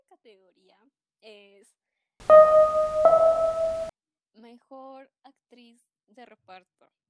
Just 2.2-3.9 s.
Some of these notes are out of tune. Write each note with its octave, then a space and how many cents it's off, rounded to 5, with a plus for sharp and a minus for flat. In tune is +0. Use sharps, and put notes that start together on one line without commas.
D#5 -5
E5 -20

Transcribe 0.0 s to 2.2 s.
categoría es